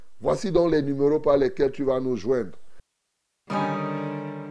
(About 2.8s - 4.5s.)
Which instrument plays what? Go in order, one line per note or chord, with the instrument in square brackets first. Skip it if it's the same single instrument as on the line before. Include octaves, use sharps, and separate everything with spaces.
[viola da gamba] D3 [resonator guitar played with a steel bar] D#3 C#4 D#4 [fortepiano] G3 G#5 B5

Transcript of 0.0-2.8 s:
Voici donc les numéros par lesquels tu vas nous joindre.